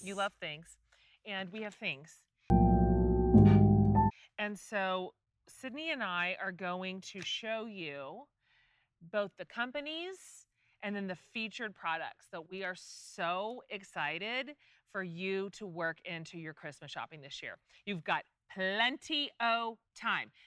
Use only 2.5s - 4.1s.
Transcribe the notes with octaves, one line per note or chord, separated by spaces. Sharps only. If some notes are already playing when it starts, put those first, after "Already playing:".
Already playing: B1 A2 F3 A#3 G5
G#2 D#3 G3
A5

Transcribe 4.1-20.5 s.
And so Sydney and I are going to show you both the companies and then the featured products that we are so excited for you to work into your Christmas shopping this year. You've got plenty of time.